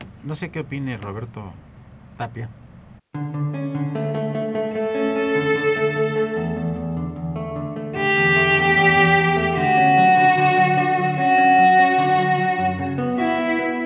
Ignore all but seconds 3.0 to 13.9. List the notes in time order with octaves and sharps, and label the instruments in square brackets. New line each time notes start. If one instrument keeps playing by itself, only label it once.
[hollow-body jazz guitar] D3
D3
C#4
D3
A3
A3
A3
A3
[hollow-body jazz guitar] A3 [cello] A4
[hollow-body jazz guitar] C#4
C#4
D3
D3
A3
A3
A3
E2
E2
E2
D3
E2
A3
D3
A3
[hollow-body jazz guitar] D3 [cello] G4
[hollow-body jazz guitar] E2
A3
E2
E2
E2
E2
A3
[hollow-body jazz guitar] D3 [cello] F#4
[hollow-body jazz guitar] C#4
F#3
D3
D3
F#3
D3
F#3
[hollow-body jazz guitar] C#4 [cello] F#4
[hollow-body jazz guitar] C#4
F#3
C#4
D3
F#3
F#3
F#2
C#3
B3
[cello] E4 [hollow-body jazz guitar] F#4
[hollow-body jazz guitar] B3
B3